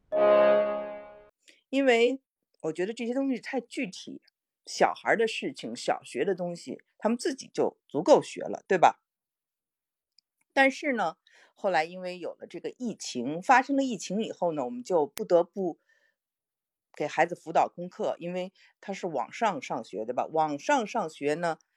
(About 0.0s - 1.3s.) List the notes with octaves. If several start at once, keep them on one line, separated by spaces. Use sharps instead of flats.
C#3 F3 G#3 D#5
D#5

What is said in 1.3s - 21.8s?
因为我觉得这些东西太具体，小孩的事情，小学的东西，他们自己就足够学了，对吧？但是呢，后来因为有了这个疫情，发生了疫情以后呢，我们就不得不。给孩子辅导功课，因为他是网上上学，对吧？网上上学呢，